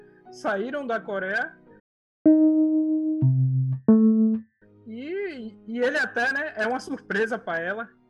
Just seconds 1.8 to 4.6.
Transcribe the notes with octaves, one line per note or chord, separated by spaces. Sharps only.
D#4
C3
A3